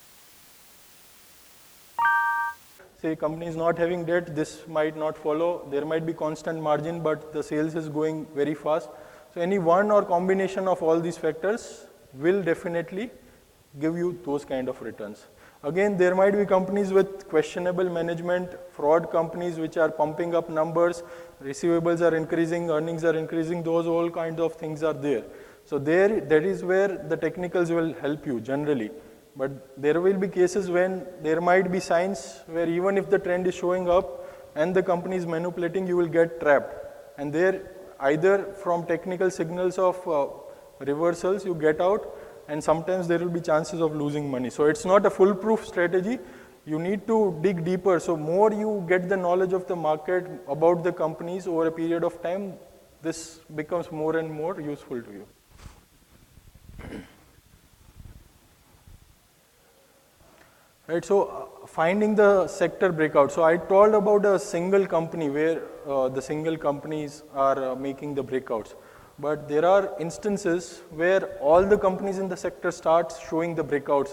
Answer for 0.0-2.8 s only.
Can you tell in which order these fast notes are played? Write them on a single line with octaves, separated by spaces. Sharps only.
A#5 D6 G6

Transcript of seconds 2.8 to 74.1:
say company is not having debt, this might not follow. There might be constant margin, but the sales is going very fast. So any one or combination of all these factors will definitely give you those kind of returns. Again, there might be companies with questionable management, fraud companies which are pumping up numbers, receivables are increasing, earnings are increasing, those all kinds of things are there. So there, that is where the technicals will help you generally. But there will be cases when there might be signs where even if the trend is showing up and the company is manipulating, you will get trapped. And there, either from technical signals of uh, reversals, you get out, and sometimes there will be chances of losing money. So it's not a foolproof strategy. You need to dig deeper. So more you get the knowledge of the market about the companies over a period of time, this becomes more and more useful to you. Right, so uh, finding the sector breakout. So I told about a single company where uh, the single companies are uh, making the breakouts. But there are instances where all the companies in the sector start showing the breakouts